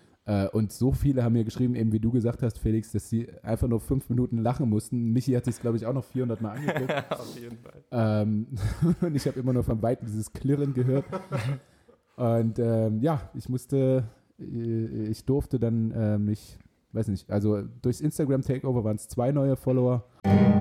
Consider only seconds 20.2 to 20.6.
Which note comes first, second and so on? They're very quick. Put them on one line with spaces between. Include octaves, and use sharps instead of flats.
G2 D#3 B2 G#3